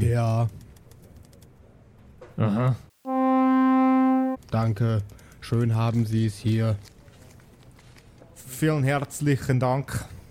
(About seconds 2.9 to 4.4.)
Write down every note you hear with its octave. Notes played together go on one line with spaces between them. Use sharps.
C4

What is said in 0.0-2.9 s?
Ja, Aha.